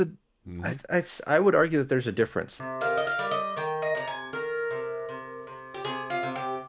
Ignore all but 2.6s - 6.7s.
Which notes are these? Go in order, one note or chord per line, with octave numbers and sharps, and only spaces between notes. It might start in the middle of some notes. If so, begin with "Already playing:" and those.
Already playing: C3
D#3 F5
D#5
F5
G3
D#5
D#3 G5
D#5
C3 A#5
G#5
D#3 A#4
C3
C3
C3
G4
C3 G#4
F4
C3
G4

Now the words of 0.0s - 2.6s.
a. I, I, I would argue that there's a difference.